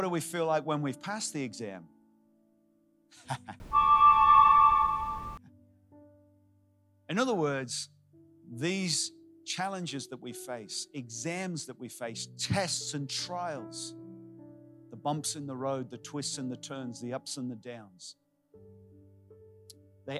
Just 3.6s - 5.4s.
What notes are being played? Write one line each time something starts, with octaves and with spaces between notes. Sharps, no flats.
A5 C#6 D6